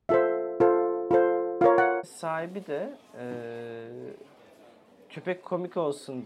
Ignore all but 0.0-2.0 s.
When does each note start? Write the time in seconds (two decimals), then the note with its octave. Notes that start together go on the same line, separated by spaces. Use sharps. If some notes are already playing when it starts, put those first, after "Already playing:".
0.09 F4 A4 C5 E5
0.60 F4 A4 C5
1.11 F4 A4 C5
1.61 F4 A#4 C#5 F5
1.78 F#5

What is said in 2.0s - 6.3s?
sahibi de e, köpek komik olsun